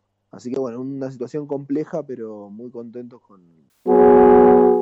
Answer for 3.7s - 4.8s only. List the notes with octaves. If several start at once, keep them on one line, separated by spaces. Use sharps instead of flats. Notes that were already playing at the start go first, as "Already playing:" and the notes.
F#3 B3 F#4 G#4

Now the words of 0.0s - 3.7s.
Así que bueno, una situación compleja, pero muy contentos con